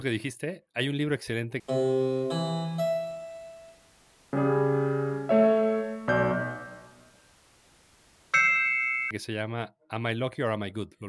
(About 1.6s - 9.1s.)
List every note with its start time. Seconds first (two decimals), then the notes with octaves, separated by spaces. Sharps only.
1.69 C3
2.30 E3
2.78 E5
4.33 C#3 G3 G#4
5.29 A3 C#5 E5
6.08 B1 D5 G6
8.34 E6 G6 C7 C#7 E7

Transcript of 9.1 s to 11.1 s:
que se llama Am I Lucky or Am I Good? ¿Lo